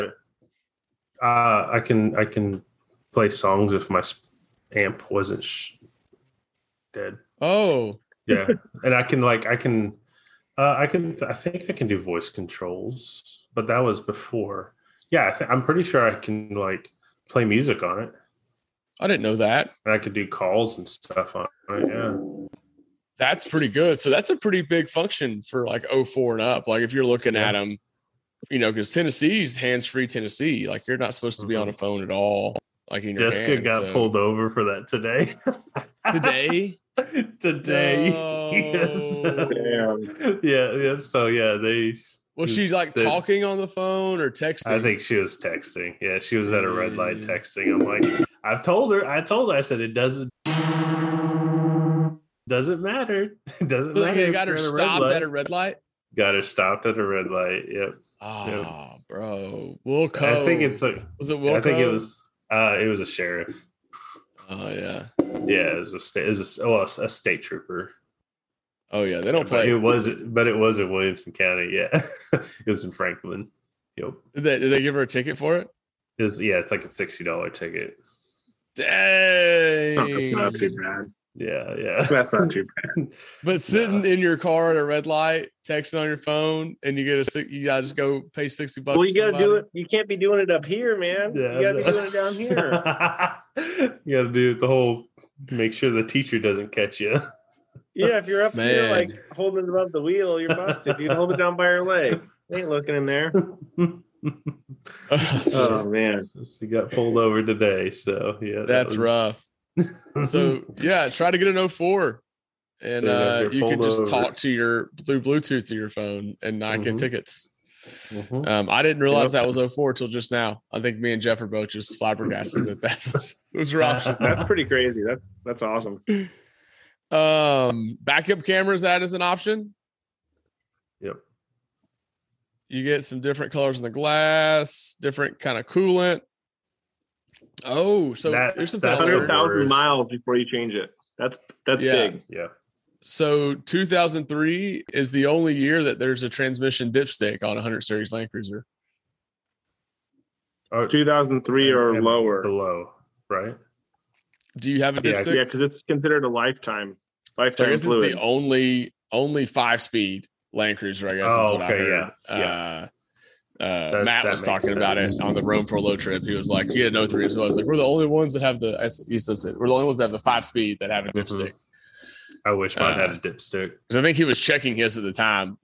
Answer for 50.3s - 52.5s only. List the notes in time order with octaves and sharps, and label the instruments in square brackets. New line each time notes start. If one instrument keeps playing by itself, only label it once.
[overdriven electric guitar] D#3 E3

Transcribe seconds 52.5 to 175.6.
doesn't matter. It doesn't matter. they got her you're at a red stopped at a red light. Got her stopped at a red light. Yep. Oh, bro, Wilco. I think it's a. was it Wilco? I think it was. Uh, it was a sheriff. Oh yeah. Yeah, it was a state. Was a, oh, a state trooper. Oh yeah. They don't But play. It was, but it was in Williamson County. Yeah, it was in Franklin. Yep. Did they, did they give her a ticket for it? It was, yeah, it's like a sixty dollar ticket. Dang. Oh, that's not too bad. Yeah, yeah. That's not too bad. But sitting in your car at a red light, texting on your phone, and you get a you gotta just go pay sixty bucks. Well, you got to do it. You can't be doing it up here, man. Yeah, you got to be doing it down here. you got to do the whole. Make sure the teacher doesn't catch you. Yeah, if you're up here like holding it above the wheel, you're busted, dude. Hold it down by your leg. They ain't looking in there. Oh man. she got pulled over today, so yeah, that That's was- rough. So yeah, try to get an 04 and So uh, you're can just over. talk to your through Bluetooth to your phone and not get Mhm. tickets. Mhm. Um, I didn't realize Yep. that was 04 till just now. I think me and Jeff are both just flabbergasted that that's was, those were options. That's pretty crazy. That's that's awesome. Um, backup cameras that is an option. Yep. You get some different colors in the glass, different kind of coolant. Oh, so That- there's something that's else. a Hundred there. thousand worst. miles before you change it. That's that's Yeah. big. Yeah, So 2003 is the only year that there's a transmission dipstick on a 100 series Land Cruiser. oh, 2003 or lower. below, right? Do you have a Yeah, dipstick? Yeah, because it's considered a lifetime I lifetime guess it's fluid. the only only five speed Land Cruiser. I guess is Oh, what I okay, heard. yeah, Uh, uh, That- Matt that was talking about it on the Rome for a Low trip. He was like, "He had no three as well." I was like, "We're the only ones that have the." He says it. We're the only ones that have the five speed that have a Mhm. dipstick. I wish mine had Uh, a dipstick. Because I think he was checking his at the time,